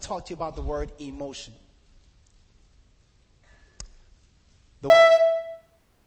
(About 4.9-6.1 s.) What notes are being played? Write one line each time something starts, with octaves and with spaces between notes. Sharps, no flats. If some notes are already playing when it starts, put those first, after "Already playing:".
Already playing: E5